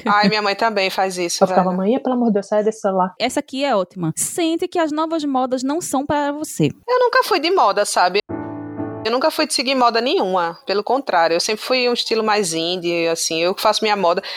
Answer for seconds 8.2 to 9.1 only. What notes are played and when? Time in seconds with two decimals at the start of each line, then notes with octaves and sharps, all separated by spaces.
8.29 A2 E3 A3 D4
8.77 A2 E3 A3 D4